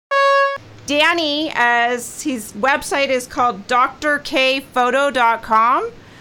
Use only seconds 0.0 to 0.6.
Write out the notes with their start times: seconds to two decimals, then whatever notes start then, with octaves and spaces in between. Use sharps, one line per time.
0.12 C#5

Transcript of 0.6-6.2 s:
Danny, as his website is called drkphoto.com,